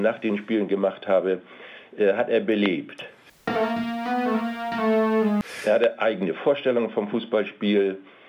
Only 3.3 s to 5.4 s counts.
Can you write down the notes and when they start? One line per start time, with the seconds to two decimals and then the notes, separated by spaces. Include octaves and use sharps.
3.47 A#3
3.55 A3
3.63 A#3
3.76 A#3
4.05 B3
4.26 A3
4.34 A#3
4.72 A#3
4.78 A3
5.21 G#3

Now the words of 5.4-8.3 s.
Er hatte eigene Vorstellungen vom Fußballspiel.